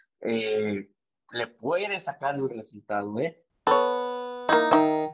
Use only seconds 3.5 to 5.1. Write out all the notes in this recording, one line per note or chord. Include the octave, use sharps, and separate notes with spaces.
B3 A4 C#5
A#3 D#4 E4
D#3 D#4 E5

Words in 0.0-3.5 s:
eh, le puede sacar el resultado, ¿eh?